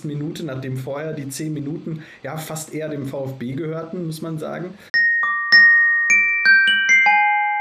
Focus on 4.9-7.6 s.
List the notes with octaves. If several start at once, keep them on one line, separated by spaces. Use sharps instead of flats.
A#6
D6
A#6
D7
G6
F#7
C7
G#5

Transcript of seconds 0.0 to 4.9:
Minute, nachdem vorher die 10 Minuten ja fast eher dem VfB gehörten, muss man sagen,